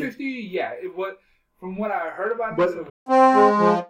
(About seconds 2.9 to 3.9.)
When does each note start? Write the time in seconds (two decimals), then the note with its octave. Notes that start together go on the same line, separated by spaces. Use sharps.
3.09 C4
3.34 G#3
3.59 F3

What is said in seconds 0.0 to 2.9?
fifty. Yeah, it what from what I heard about But- it.